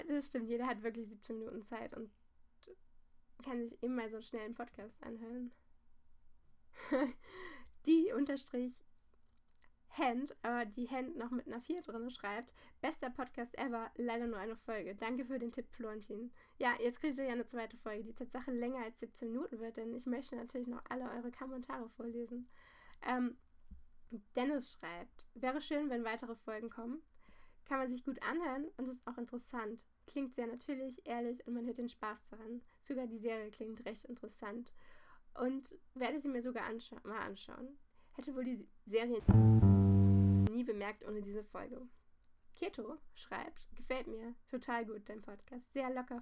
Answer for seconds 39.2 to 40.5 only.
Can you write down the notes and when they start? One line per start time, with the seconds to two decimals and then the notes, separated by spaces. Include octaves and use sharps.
39.28 G2
39.34 A2
39.62 G2